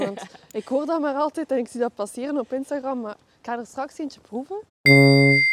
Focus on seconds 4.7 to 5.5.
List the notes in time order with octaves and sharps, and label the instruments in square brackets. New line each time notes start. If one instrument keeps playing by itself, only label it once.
[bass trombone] C#3 [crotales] C7